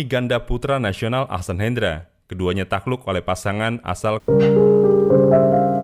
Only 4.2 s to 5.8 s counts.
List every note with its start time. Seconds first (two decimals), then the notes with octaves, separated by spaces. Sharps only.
4.28 C#3 G3 A#4
4.56 G#4
4.83 G4
5.10 C#3 G3 C5
5.31 E5
5.52 F5